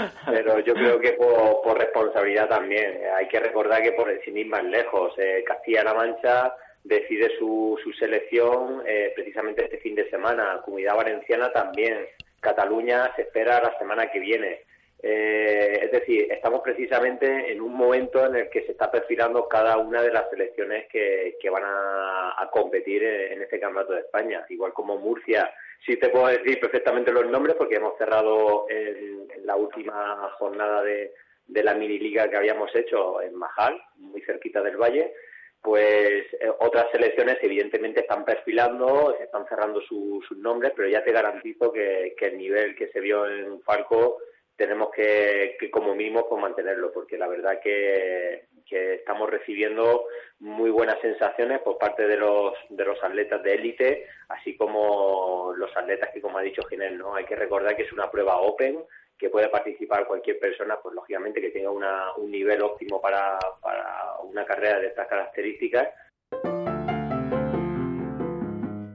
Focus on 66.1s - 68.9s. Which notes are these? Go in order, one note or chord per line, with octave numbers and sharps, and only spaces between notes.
C5
F3 D5
D2 E5
D2 F5
C3 E5
D2 C5
F3
C3
D2
F3 B4
G#2
G#2